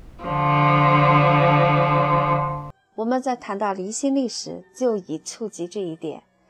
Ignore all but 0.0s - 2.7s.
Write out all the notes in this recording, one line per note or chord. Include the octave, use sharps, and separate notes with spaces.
D3 F3